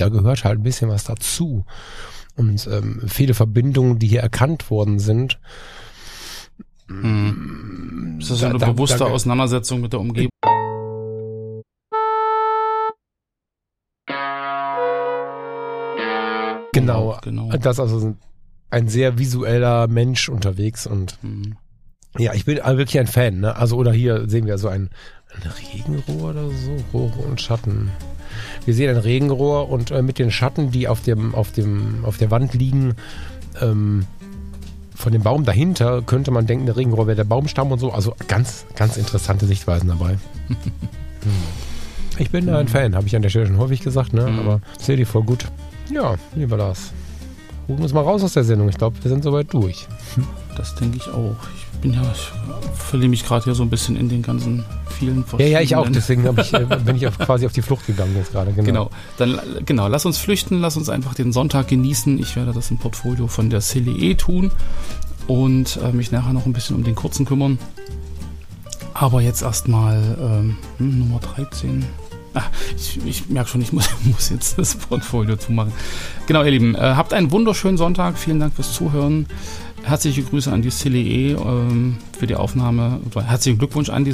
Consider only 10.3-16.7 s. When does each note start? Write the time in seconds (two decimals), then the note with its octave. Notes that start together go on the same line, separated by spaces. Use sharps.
10.43 A2 A4 A#5
11.93 A4
14.09 C#3
14.75 B4
15.32 A#4
15.99 A2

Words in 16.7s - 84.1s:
Genau, genau. Das ist also ein sehr visueller Mensch unterwegs und mhm. Ja, ich bin wirklich ein Fan. Ne? Also oder hier sehen wir so ein, ein Regenrohr oder so, Rohre und Schatten. Wir sehen ein Regenrohr und äh, mit den Schatten, die auf dem auf dem auf der Wand liegen, ähm, von dem Baum dahinter könnte man denken, der Regenrohr wäre der Baumstamm und so. Also ganz ganz interessante Sichtweisen dabei. ich bin mhm. ein Fan, habe ich an der Stelle schon häufig gesagt, ne? Mhm. Aber sehe die voll gut. Ja, lieber Lars. Rufen wir uns mal raus aus der Sendung. Ich glaube, wir sind soweit durch. Das denke ich auch. Ich bin ja, ich verliere mich gerade hier so ein bisschen in den ganzen vielen verschiedenen. Ja, ja, ich auch. Deswegen ich, äh, bin ich auf, quasi auf die Flucht gegangen jetzt gerade. Genau. genau. Dann, genau. Lass uns flüchten. Lass uns einfach den Sonntag genießen. Ich werde das im Portfolio von der Silly E tun und äh, mich nachher noch ein bisschen um den kurzen kümmern. Aber jetzt erstmal ähm, hm, Nummer 13. Ach, ich, ich merke schon, ich muss, muss, jetzt das Portfolio zumachen. Genau, ihr Lieben, äh, habt einen wunderschönen Sonntag. Vielen Dank fürs Zuhören. Herzliche Grüße an die Silly E ähm, für die Aufnahme, oder herzlichen Glückwunsch an die